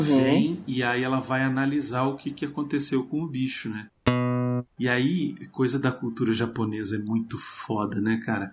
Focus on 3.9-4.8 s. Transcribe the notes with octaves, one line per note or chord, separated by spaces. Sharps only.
B2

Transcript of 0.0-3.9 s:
vem e aí ela vai analisar o que, que aconteceu com o bicho, né?